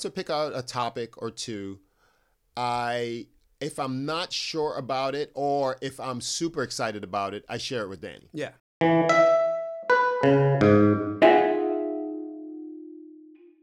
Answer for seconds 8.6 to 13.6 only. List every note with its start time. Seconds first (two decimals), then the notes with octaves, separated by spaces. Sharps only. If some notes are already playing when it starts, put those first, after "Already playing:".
8.81 E3
9.09 E5
9.90 B4
10.23 C#3
10.61 G#2
11.22 D#4 F4 G#4 E5 F#5 G#5